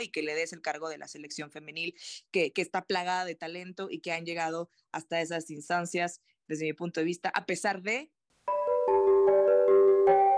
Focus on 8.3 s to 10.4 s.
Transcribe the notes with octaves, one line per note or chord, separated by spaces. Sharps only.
D5 B5
B4
G4 A5
G4
D5 G#5
B4
G4
G4
C#5 G5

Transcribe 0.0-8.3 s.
Y que le des el cargo de la selección femenil que, que está plagada de talento y que han llegado hasta esas instancias desde mi punto de vista, a pesar de